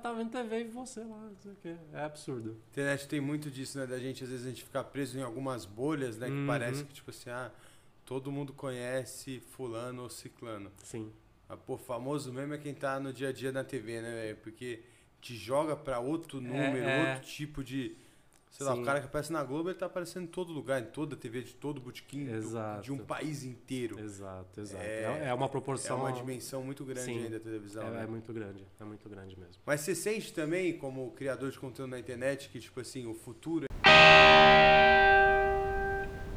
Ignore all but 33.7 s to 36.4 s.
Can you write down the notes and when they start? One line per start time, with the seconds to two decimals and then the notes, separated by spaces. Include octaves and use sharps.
33.86 G4 D#5